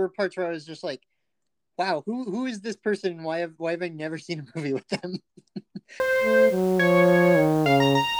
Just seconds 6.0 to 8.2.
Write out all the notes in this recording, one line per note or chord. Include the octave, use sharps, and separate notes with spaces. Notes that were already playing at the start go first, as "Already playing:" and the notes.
Already playing: C5
A3
F#3
F3 C#5
D#3
C#3 F5
A#5
A#5